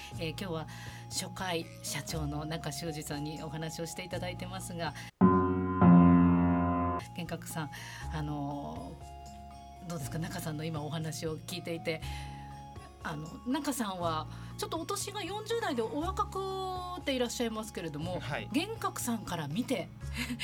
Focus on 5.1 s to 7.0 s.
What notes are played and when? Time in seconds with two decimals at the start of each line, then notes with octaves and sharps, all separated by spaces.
5.21 F#2
5.82 F2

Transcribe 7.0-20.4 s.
玄格さんあのどうですか？中さんの今お話を聞いていて。あの中さんはちょっとお年が40代でお若く っていらっしゃいますけれども、はい、玄格さんから見て